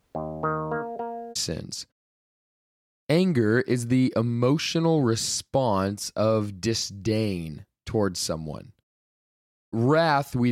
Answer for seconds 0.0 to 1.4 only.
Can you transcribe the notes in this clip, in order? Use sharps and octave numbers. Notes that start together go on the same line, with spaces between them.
D#2
D#3
A#3
A#3